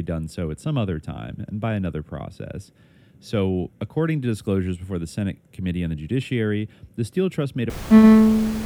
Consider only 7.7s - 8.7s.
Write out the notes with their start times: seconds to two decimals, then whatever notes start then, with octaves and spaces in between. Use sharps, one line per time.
7.91 A3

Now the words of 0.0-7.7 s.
done so at some other time and by another process. So, according to disclosures before the Senate Committee on the Judiciary, the Steel Trust made